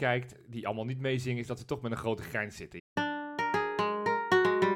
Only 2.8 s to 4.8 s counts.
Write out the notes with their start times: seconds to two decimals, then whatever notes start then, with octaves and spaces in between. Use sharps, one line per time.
2.97 D4
3.39 A#4
3.54 G#4
3.79 G#3
4.06 A#4
4.32 F#4
4.45 G#3
4.62 G3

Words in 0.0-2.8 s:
kijkt, die allemaal niet meezingen, is dat ze toch met een grote grijns zitten.